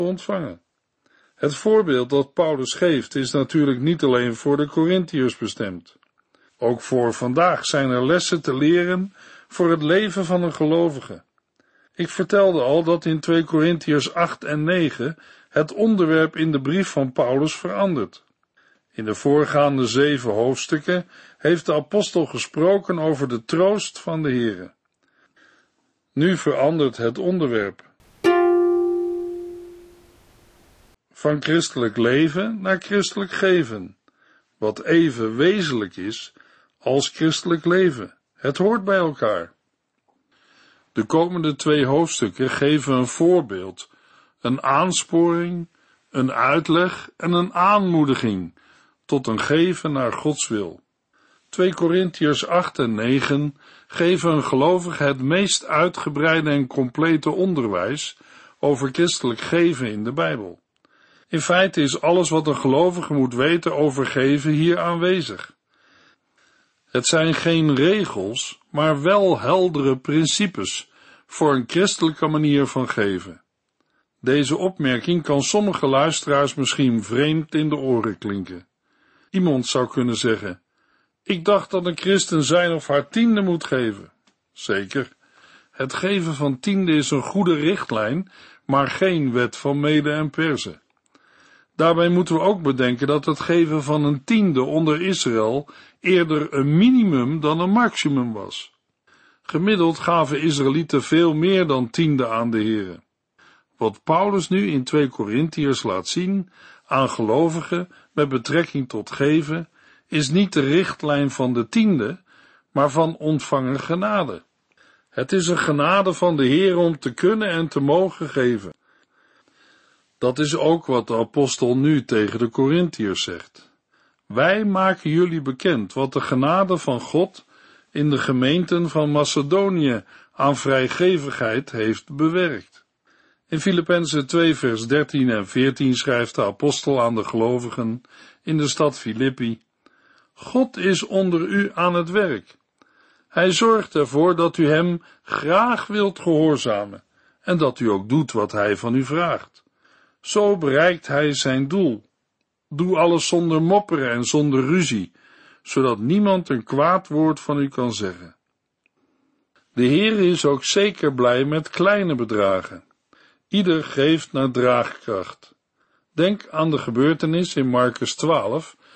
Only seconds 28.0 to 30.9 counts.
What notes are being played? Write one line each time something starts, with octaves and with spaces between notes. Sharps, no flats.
F4 G4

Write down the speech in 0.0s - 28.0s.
ontvangen. Het voorbeeld dat Paulus geeft is natuurlijk niet alleen voor de Corinthiërs bestemd. Ook voor vandaag zijn er lessen te leren voor het leven van een gelovige. Ik vertelde al dat in 2 Corinthiërs 8 en 9 het onderwerp in de brief van Paulus verandert. In de voorgaande zeven hoofdstukken heeft de apostel gesproken over de troost van de Here. Nu verandert het onderwerp